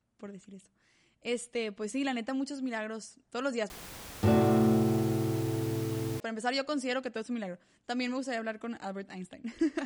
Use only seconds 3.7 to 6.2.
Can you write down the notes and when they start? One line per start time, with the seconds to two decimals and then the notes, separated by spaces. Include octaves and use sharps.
4.23 A2 C3 A3 F#4 D5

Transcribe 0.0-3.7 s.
por decir eso. Este, pues sí, la neta, muchos milagros todos los días.